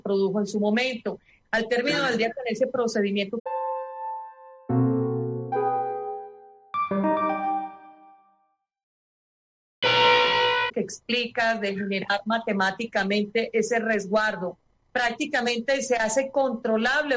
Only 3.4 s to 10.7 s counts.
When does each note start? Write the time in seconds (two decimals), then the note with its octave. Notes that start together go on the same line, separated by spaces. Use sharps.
3.46 C5 A5
4.69 B2 A#3 C4 F#4 A4
5.52 G#4 B4 G5
6.74 D6
6.91 G3
7.04 D#4
7.17 D6
7.29 G5
9.85 B4 A#5